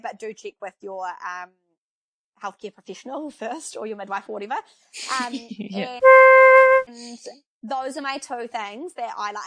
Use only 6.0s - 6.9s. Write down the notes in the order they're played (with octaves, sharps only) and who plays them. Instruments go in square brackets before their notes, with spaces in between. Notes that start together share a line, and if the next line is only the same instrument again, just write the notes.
[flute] C5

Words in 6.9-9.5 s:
and those are my two things that I like.